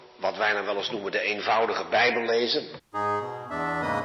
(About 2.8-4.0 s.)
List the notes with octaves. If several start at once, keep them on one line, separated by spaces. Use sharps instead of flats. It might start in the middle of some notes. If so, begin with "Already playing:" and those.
G#2 D#4 G#4
B2
E2 D4 E5
G#2 C#3 A#3 B4 D#5 D#6